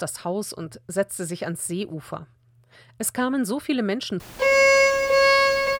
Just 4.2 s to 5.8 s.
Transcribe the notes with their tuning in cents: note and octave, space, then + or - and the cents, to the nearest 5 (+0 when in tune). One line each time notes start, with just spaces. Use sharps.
C#5 -25
C#5 -20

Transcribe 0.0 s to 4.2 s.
das Haus und setzte sich ans Seeufer. Es kamen so viele Menschen